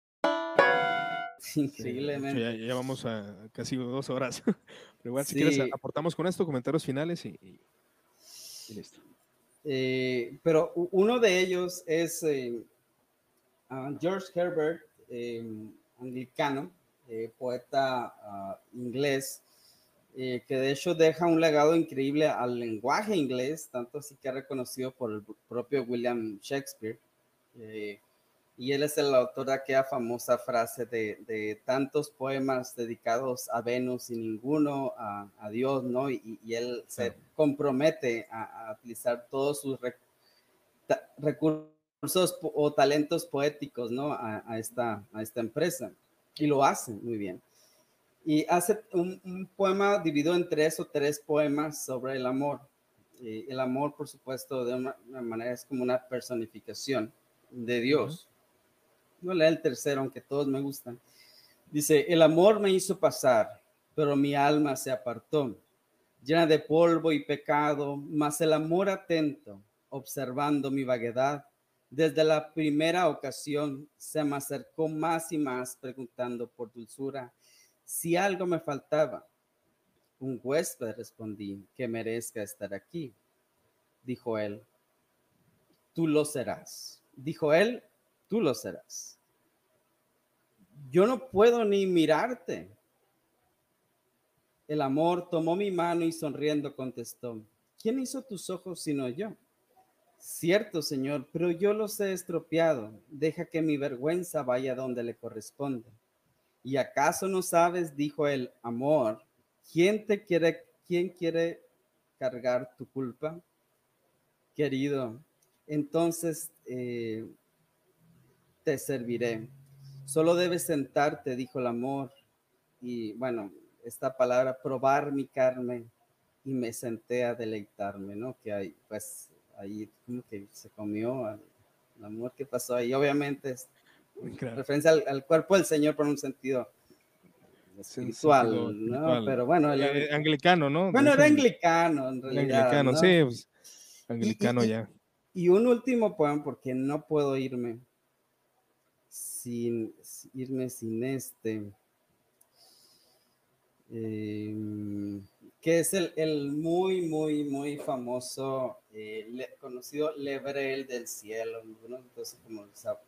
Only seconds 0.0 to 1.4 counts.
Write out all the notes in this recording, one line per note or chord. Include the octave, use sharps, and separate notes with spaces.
D4 E4
B4 C#5 F5 F#5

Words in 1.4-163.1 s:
increíblemente. ya, ya, vamos a casi dos horas. Pero igual, si quieres, aportamos con esto, comentarios finales y eh, pero uno de ellos es eh, George Herbert, eh, anglicano, poeta ah, inglés, que de hecho deja un legado increíble al lenguaje inglés, tanto así que reconocido por el propio William Shakespeare. Y él es el autor de aquella famosa frase de, tantos poemas dedicados a Venus y ninguno a, Dios, ¿no? Y, él se compromete a, utilizar todos sus recursos o talentos poéticos, ¿no? A, esta, a esta empresa. Y lo hace muy bien. Y hace un, poema dividido en tres o tres poemas sobre el amor. el amor, por supuesto, de una, manera es como una personificación de Dios. No lea el tercero, aunque todos me gustan. Dice, el amor me hizo pasar, pero mi alma se apartó, llena de polvo y pecado, mas el amor atento, observando mi vaguedad, desde la primera ocasión se me acercó más y más preguntando por dulzura si algo me faltaba. Un huésped respondí que merezca estar aquí. Dijo él, tú lo serás. Dijo él, tú lo serás. Yo no puedo ni mirarte. El amor tomó mi mano y sonriendo contestó, ¿quién hizo tus ojos sino yo? Cierto, Señor, pero yo los he estropeado. Deja que mi vergüenza vaya donde le corresponde. ¿Y acaso no sabes, dijo el amor, quién te quiere, quién quiere cargar tu culpa? Querido, entonces eh, te serviré. Solo debes sentarte, dijo el amor. Y bueno, esta palabra, probar mi carne, y me senté a deleitarme, ¿no? Que hay, pues, ahí como que se comió el amor que pasó ahí. Obviamente es referencia al, cuerpo del Señor por un sentido espiritual, ¿no? Pero bueno. Eh, anglicano, ¿no? Bueno, era anglicano, en realidad. Anglicano, sí, pues, anglicano ya. Y un último poema, porque no puedo irme sin irme sin este, em, que es el, muy, muy, muy famoso, eh, conocido Lebrel del cielo, entonces como el